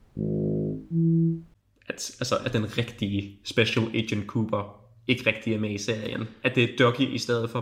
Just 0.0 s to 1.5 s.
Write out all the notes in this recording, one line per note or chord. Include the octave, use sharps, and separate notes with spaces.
G#1
E3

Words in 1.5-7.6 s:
at, altså, at den rigtige Special Agent Cooper ikke rigtig er med i serien? At det er Doggy i stedet for?